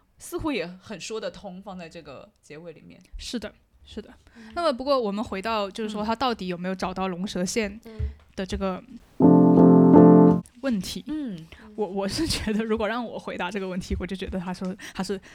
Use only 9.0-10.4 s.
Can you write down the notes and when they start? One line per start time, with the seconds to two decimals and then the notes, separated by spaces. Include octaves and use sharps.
9.20 C3 F3 A3 D4
9.57 C3 F3 A3 D4
9.94 C3 F3 A3 D4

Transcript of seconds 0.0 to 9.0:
似乎也很说得通，放在这个结尾里面。是的，是的。那么不过我们回到就是说他到底有没有找到龙蛇线的这个